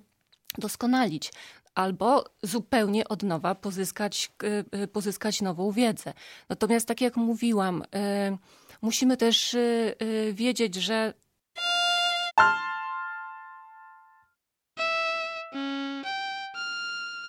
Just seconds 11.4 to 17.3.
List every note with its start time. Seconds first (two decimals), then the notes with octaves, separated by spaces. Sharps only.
11.59 F5
12.38 A5 C6 F6
14.78 E5
15.53 C#4
16.05 G5
16.56 F6